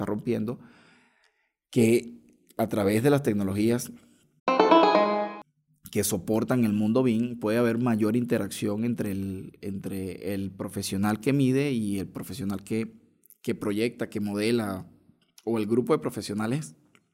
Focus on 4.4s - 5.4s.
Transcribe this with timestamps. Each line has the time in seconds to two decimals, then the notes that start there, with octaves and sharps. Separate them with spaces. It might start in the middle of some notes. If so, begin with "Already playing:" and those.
4.48 C4
4.60 A4
4.71 E4
4.83 G#4
4.95 G#3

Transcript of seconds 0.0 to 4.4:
rompiendo, que a través de las tecnologías